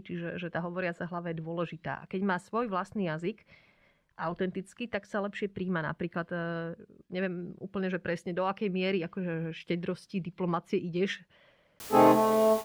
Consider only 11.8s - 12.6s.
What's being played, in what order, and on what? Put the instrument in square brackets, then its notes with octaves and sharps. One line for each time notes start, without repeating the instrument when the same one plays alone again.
[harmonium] C3 D#3 A3 C4 G#4 A4
A3